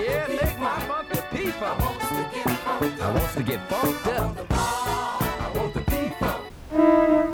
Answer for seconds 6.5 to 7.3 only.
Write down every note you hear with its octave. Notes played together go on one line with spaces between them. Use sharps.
D#4 E4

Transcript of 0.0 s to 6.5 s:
yeah, make my funk the P-Funk. I want to get funked up. I want the P-Funk.